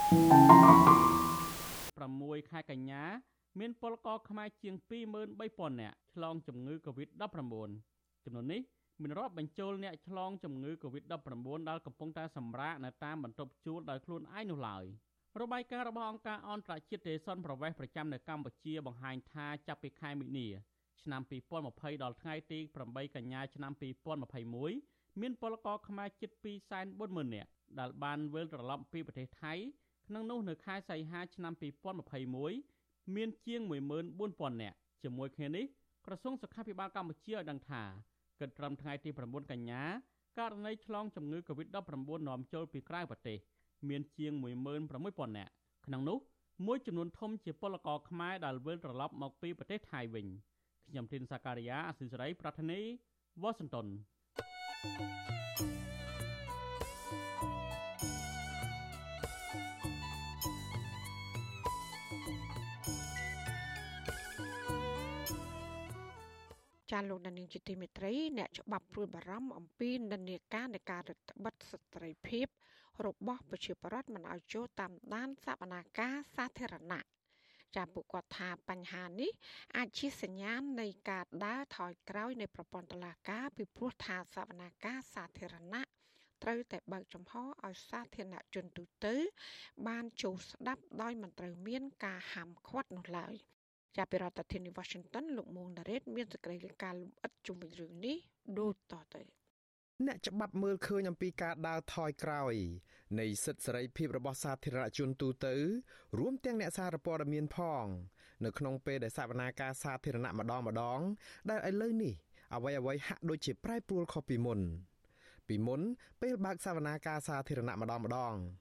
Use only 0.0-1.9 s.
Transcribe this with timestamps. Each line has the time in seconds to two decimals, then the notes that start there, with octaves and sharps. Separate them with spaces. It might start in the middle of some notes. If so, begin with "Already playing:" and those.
Already playing: G#5
0.11 E3
0.30 C#3 G5 A5
0.49 F3 A#5 C6
0.63 D6
0.68 E2 B5 C#6
0.87 E2 C6 D6